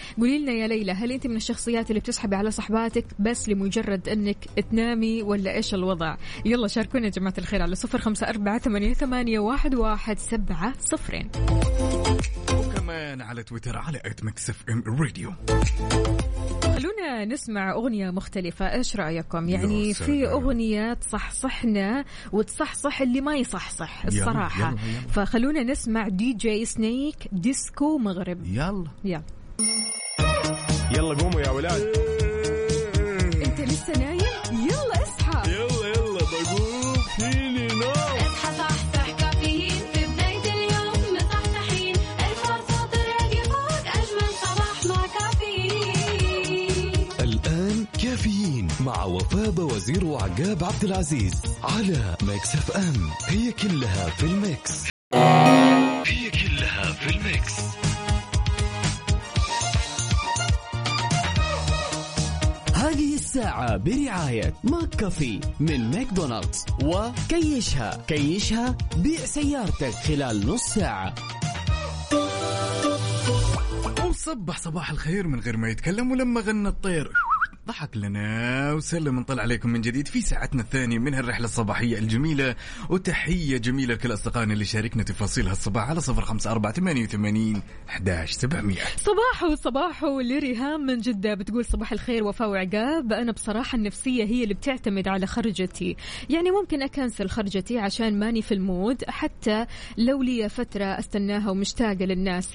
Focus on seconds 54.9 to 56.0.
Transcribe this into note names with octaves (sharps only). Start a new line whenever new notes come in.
D#2 B2 D#3
C4 D#5